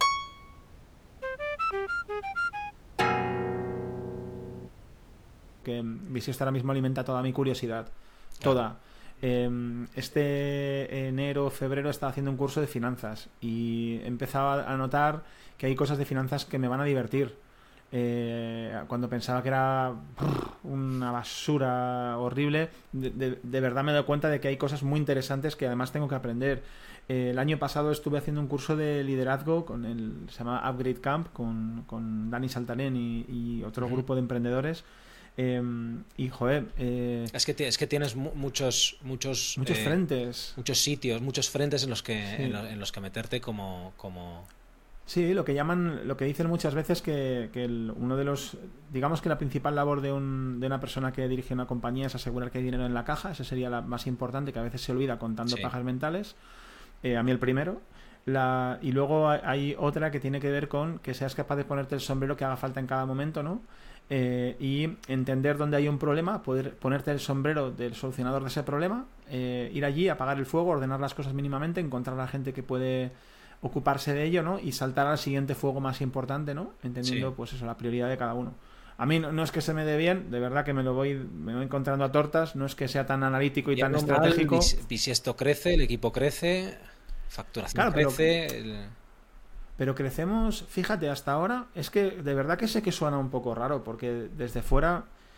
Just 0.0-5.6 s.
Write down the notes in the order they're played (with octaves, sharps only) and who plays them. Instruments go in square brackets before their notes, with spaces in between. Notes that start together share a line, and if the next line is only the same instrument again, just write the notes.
[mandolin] C#6
[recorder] C5
D5
E6
G4
F6
G#4
G5
F6
G#5
[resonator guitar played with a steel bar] F#2 B2 G3 A#3 F#4 G#5